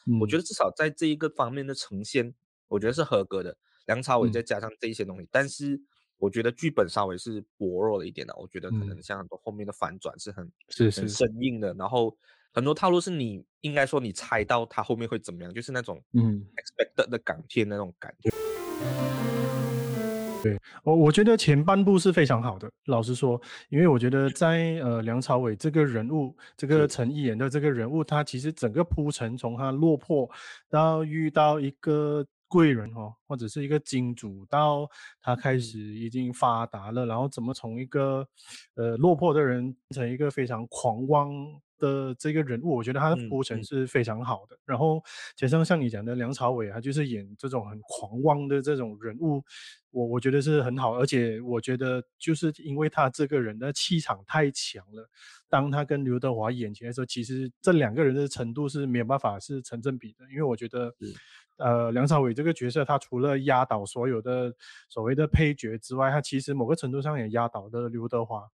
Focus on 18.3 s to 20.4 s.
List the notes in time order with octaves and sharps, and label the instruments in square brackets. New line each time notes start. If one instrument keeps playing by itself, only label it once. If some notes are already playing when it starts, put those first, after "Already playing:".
[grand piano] A4
G4
F4
D#4
[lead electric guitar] C3 [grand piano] D4
[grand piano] C4
A#3
C4
A#3
A3
G3